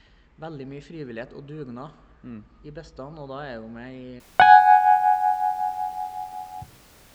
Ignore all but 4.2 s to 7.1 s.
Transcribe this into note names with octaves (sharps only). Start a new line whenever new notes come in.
F#5 G#5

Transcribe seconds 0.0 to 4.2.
veldig mye frivillighet og dugnad Mm. i Bestand, Og da er jeg jo med